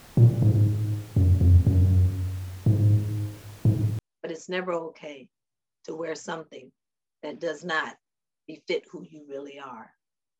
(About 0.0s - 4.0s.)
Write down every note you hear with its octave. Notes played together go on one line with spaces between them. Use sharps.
A#2
G#2
F#2
F2
F#2
G#2
G#2